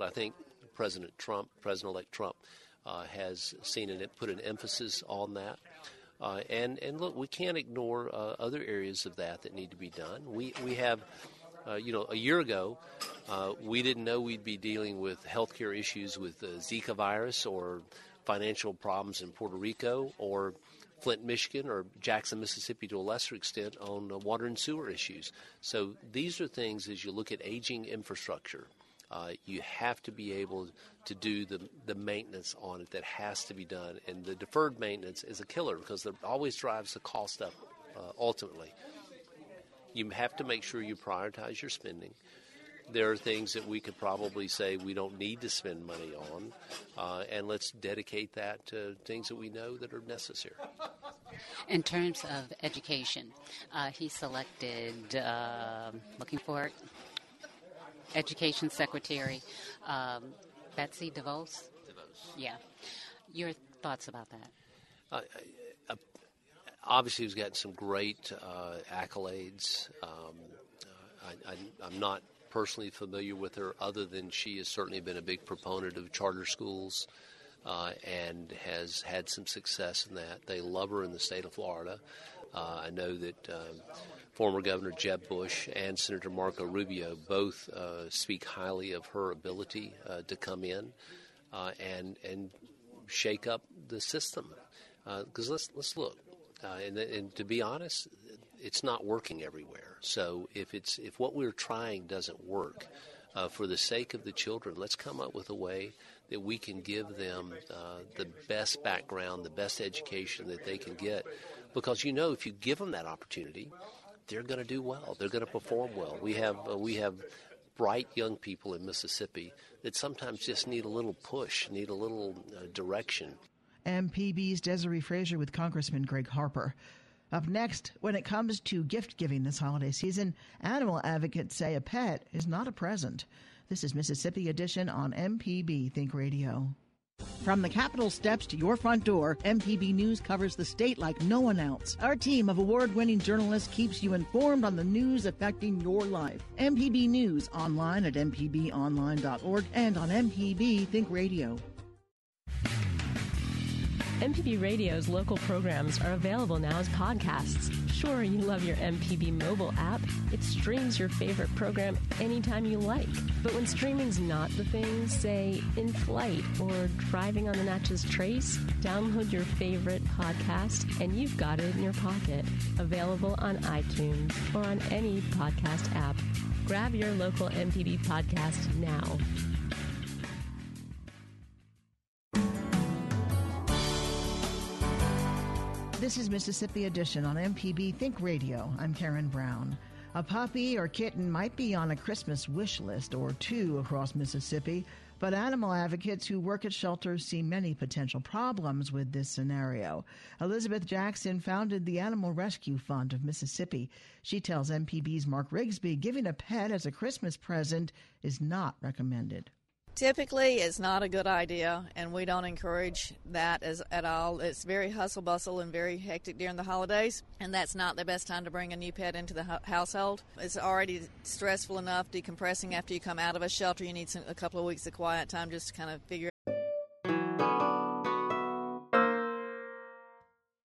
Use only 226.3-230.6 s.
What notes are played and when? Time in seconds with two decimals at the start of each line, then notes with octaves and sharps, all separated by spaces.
226.47 D5
227.05 E3 F#3
227.39 D3 B3 C#4
227.60 D4
228.04 B3 F#4
228.30 E5
228.93 A#3 C5 E6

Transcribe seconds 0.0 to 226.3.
I think President Trump, President-elect Trump, uh, has seen and put an emphasis on that. Uh, and and look, we can't ignore other areas of that that need to be done. We we have. Uh, you know, a year ago, uh, we didn't know we'd be dealing with healthcare issues with Zika virus or financial problems in Puerto Rico or Flint, Michigan, or Jackson, Mississippi to a lesser extent on uh, water and sewer issues. So these are things as you look at aging infrastructure uh, you have to be able to do the, the maintenance on it that has to be done. And the deferred maintenance is a killer because it always drives the cost up uh, ultimately. You have to make sure you prioritize your spending. There are things that we could probably say we don't need to spend money on, uh, and let's dedicate that to things that we know that are necessary. In terms of education, uh, he selected, uh, looking for it, Education Secretary um, Betsy DeVos. DeVos. Yeah. Your thoughts about that? Uh, uh, obviously, he's gotten some great uh, accolades. Um, I, am not personally familiar with her, other than she has certainly been a big proponent of charter schools. Uh, and has had some success in that. They love her in the state of Florida. Uh, I know that um, former Governor Jeb Bush and Senator Marco Rubio both uh, speak highly of her ability uh, to come in uh, and and shake up the system. Because uh, let's let's look, uh, and, and to be honest, it's not working everywhere. So if it's if what we're trying doesn't work, uh, for the sake of the children, let's come up with a way that we can give them uh, the best background, the best education that they can get. Because you know, if you give them that opportunity, they're going to do well. They're going to perform well. We have uh, we have bright young people in Mississippi that sometimes just need a little push, need a little uh, direction. MPB's Desiree Frazier with Congressman Gregg Harper. Up next, when it comes to gift giving this holiday season, animal advocates say a pet is not a present. This is Mississippi Edition on MPB Think Radio. From the Capitol steps to your front door, MPB News covers the state like no one else. Our team of award winning journalists keeps you informed on the news affecting your life. MPB News online at MPBOnline.org and on MPB Think Radio. MPB Radio's local programs are available now as podcasts. Sure, you love your MPB mobile app. It streams your favorite program anytime you like. But when streaming's not the thing, say in flight or driving on the Natchez Trace, download your favorite podcast and you've got it in your pocket. Available on iTunes or on any podcast app. Grab your local MPB podcast now. This is Mississippi Edition on MPB Think Radio. I'm Karen Brown. A puppy or kitten might be on a Christmas wish list or two across Mississippi, but animal advocates who work at shelters see many potential problems with this scenario. Elizabeth Jackson founded the Animal Rescue Fund of Mississippi. She tells MPB's Mark Rigsby giving a pet as a Christmas present is not recommended. Typically, it's not a good idea, and we don't encourage that as, at all. It's very hustle bustle and very hectic during the holidays, and that's not the best time to bring a new pet into the household. It's already stressful enough decompressing after you come out of a shelter. You need some, a couple of weeks of quiet time just to kind of figure